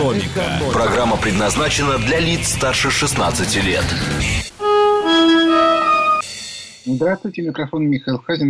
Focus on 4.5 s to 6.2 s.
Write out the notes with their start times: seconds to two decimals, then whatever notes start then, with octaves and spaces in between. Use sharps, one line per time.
4.61 G#4
5.04 E4 G#6
5.48 D#5 E5
5.84 D#6